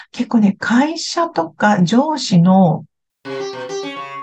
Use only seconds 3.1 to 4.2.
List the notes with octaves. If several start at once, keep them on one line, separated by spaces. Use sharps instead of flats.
C3
G4
B2
G4
C#4
C#3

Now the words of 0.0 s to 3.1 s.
結構ね、会社とか上司の